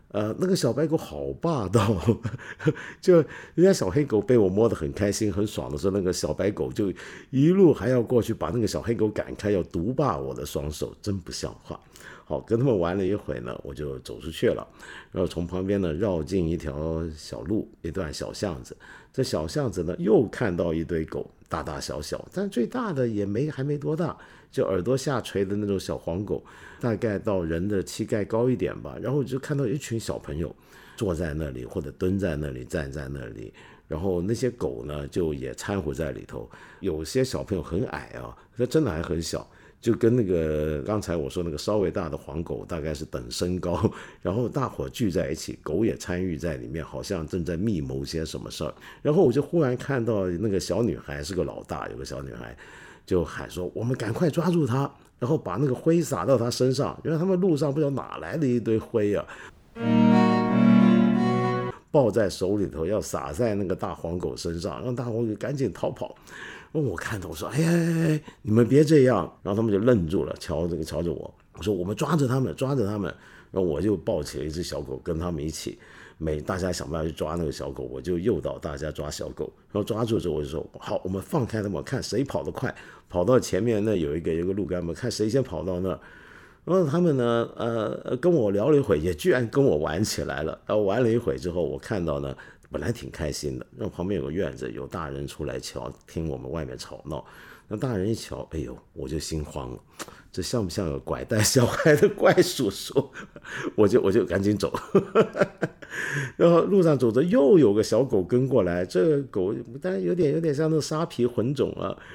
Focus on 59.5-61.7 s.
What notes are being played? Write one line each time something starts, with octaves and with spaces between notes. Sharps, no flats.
A#2 G3 A#3 D#4
F#4
B2 G3 A#3 C#4 E4
F4
B2 F#3 B3 F#4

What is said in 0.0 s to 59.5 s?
呃，那个小白狗好霸道，就人家小黑狗被我摸得很开心、很爽的时候，那个小白狗就一路还要过去把那个小黑狗赶开，要独霸我的双手，真不像话。好，跟他们玩了一会呢，我就走出去了，然后从旁边呢绕进一条小路，一段小巷子。这小巷子呢又看到一堆狗，大大小小，但最大的也没还没多大，就耳朵下垂的那种小黄狗，大概到人的膝盖高一点吧。然后我就看到一群小朋友坐在那里，或者蹲在那里，站在那里，然后那些狗呢就也掺和在里头。有些小朋友很矮啊，它真的还很小。就跟那个刚才我说那个稍微大的黄狗大概是等身高，然后大伙聚在一起，狗也参与在里面，好像正在密谋些什么事儿。然后我就忽然看到那个小女孩是个老大，有个小女孩就喊说：“我们赶快抓住她，然后把那个灰撒到她身上。”因为他们路上不知道哪来的一堆灰啊，